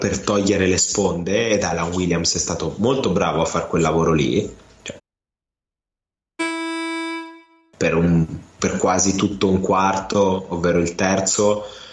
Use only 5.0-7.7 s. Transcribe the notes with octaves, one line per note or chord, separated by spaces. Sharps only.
E4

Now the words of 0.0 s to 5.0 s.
per togliere le sponde ed Alan Williams è stato molto bravo a fare quel lavoro lì cioè